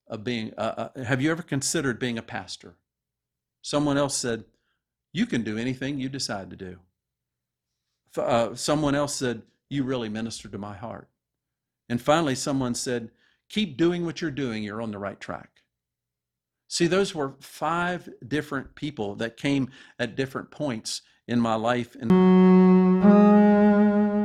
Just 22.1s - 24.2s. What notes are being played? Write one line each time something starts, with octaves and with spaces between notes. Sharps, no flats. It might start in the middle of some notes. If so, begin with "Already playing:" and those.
Already playing: F#3
G#3